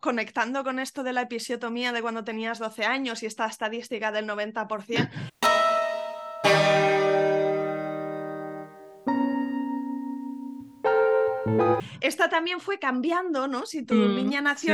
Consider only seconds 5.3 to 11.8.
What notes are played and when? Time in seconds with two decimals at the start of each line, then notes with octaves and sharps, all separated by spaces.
5.43 D#5 E5 A#5
6.44 D#3 G3 D#4
9.07 B3 C#4 A#5
10.85 A4 C5 G5 A#5 F6
11.46 A2 A4
11.59 F4 B4 G5 G#5 D#6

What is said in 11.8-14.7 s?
esta también fue cambiando, ¿no? Si tu mm, niña nació sí.